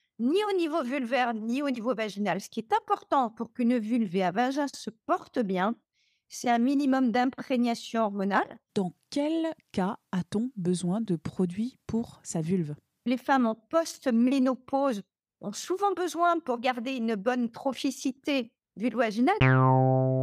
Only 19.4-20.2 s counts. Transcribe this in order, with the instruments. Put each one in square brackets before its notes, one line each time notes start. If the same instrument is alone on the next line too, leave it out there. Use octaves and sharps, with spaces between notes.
[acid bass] C3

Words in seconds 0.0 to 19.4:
ni au niveau vulvaire, ni au niveau vaginal. Ce qui est important pour qu'une vulve et un vagin se portent bien, c'est un minimum d'imprégnation hormonale. Dans quel cas a-t-on besoin de produits pour sa vulve? Les femmes en post-ménopause ont souvent besoin pour garder une bonne trophicité vulvaginale.